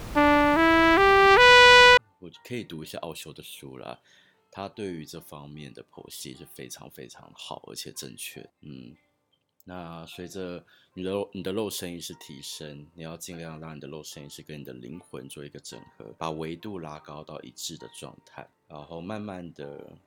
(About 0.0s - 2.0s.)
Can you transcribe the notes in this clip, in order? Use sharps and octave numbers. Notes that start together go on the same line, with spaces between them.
D4
E4
G4
B4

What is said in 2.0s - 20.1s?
我可以读一下奥修的书啦，他对于这方面的剖析是非常非常好而且正确。嗯。那随着你的你的肉身意识提升，你要尽量让你的肉身意识跟你的灵魂做一个整合，把维度拉高到一致的状态，然后慢慢的。